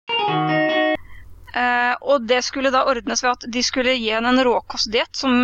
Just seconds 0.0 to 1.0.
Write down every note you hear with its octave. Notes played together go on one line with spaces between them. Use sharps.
A#4
G#4
D#3 F#4
D#4
D#4 F#4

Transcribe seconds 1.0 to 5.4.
Eh, og det skulle da ordnes ved at de skulle gi henne en råkostdiett som